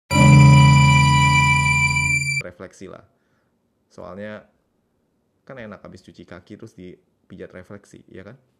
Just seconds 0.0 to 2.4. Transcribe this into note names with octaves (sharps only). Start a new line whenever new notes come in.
E1 C#3 D4 B5 D7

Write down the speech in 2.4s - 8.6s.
refleksi lah. Soalnya kan enak habis cuci kaki terus di pijat refleksi, ya kan?